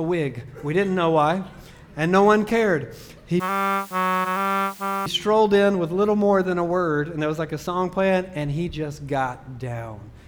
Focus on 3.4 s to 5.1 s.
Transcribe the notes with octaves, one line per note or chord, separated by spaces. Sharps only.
F#3
G3
F#3
F#3
G3
G3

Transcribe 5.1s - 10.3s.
strolled in with little more than a word, and there was like a song playing, and he just got down.